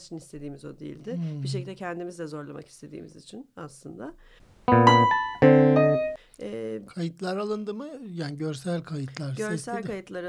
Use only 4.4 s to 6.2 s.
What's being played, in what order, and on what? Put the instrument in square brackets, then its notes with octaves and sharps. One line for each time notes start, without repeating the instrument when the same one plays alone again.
[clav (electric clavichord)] A#2 B3
[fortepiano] B5
[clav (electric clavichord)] A5
[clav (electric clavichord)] D3 [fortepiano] C4
[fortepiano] D#5